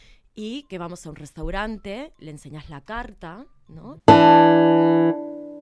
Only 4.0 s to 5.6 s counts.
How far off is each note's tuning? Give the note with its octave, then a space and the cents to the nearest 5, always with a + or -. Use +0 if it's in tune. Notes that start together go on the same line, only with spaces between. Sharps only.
E3 +10 D4 +0 A5 +0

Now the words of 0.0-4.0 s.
y que vamos a un restaurante, le enseñas la carta, ¿no?